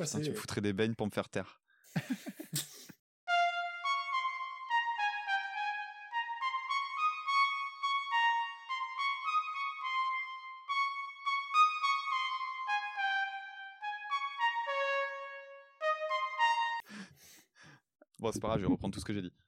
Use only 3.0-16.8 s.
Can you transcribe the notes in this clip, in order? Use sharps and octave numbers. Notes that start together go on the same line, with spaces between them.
F5
C#6
C6
A#5
G#5
G5
G#5
A#5
C6
C#6
D#6
C#6
C#6
A#5
C6
C#6
D#6
C#6
C6
C#6
C#6
D#6
C#6
C6
G#5
G5
G#5
C#6
A#5
C#5
D#5
C6
A#5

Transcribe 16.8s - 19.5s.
bon, c'est pas grave, je vais reprendre tout ce que j'ai dit.